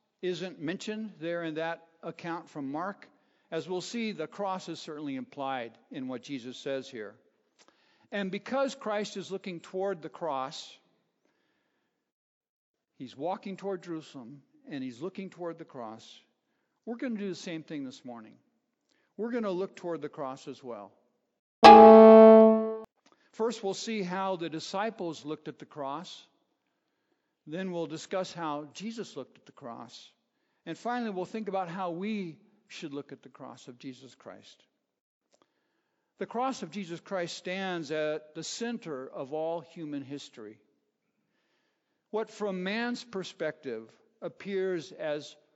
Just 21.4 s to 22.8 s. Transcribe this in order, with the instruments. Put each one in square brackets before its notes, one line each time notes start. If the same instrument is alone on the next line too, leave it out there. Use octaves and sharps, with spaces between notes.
[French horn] A3 [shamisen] E4 G4 G#4